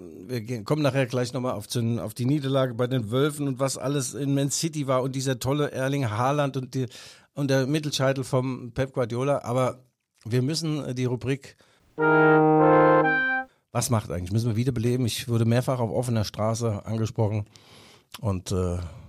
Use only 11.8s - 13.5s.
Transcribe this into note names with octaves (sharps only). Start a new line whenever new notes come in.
D#3 E4 G#4 A#4
F4 A4 C5
C4 G5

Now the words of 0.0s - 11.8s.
wir gehen, kommen nachher gleich nochmal auf, auf die Niederlage bei den Wölfen und was alles in Man City war und dieser tolle Erling Haaland und, die, und der Mittelscheitel vom Pep Guardiola. Aber wir müssen äh, die Rubrik,